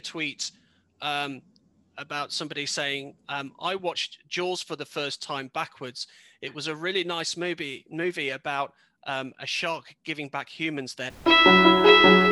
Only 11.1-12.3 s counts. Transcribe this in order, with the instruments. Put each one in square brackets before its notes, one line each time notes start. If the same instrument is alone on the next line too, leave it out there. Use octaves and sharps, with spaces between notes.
[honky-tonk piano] E4 [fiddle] E5
[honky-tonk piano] F#3
E4
[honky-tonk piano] G#4 [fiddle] E5
[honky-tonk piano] F#3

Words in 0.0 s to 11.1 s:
tweet um, about somebody saying, um, "I watched Jaws for the first time backwards. It was a really nice movie movie about um, a shark giving back humans their